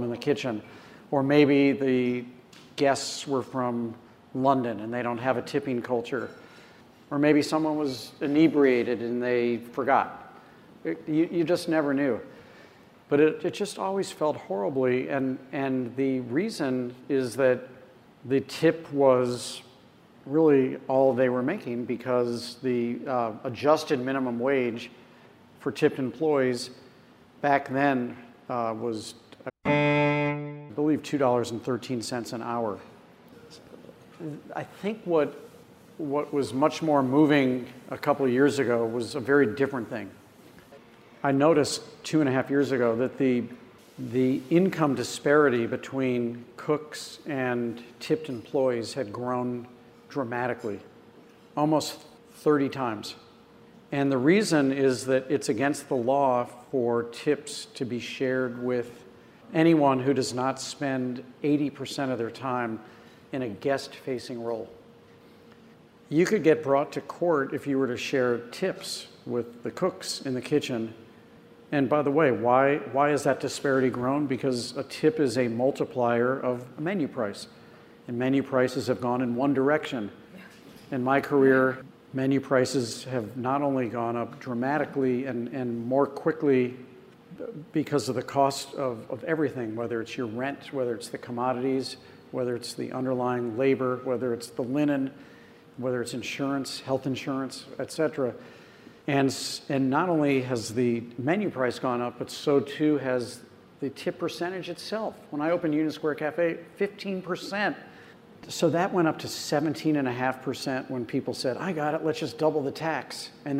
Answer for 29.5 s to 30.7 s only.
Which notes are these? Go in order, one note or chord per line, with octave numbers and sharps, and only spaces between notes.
D3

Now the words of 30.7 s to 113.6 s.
believe, $2.13 an hour. I think what, what was much more moving a couple of years ago was a very different thing. I noticed two and a half years ago that the the income disparity between cooks and tipped employees had grown dramatically, almost 30 times. And the reason is that it's against the law for tips to be shared with anyone who does not spend 80% of their time in a guest facing role. You could get brought to court if you were to share tips with the cooks in the kitchen and by the way, why, why is that disparity grown? Because a tip is a multiplier of a menu price. And menu prices have gone in one direction. In my career, menu prices have not only gone up dramatically and, and more quickly because of the cost of, of everything, whether it's your rent, whether it's the commodities, whether it's the underlying labor, whether it's the linen, whether it's insurance, health insurance, et cetera and, and not only has the menu price gone up, but so too has the tip percentage itself. When I opened Union Square Cafe, 15%. So that went up to 17.5% when people said, I got it, let's just double the tax. And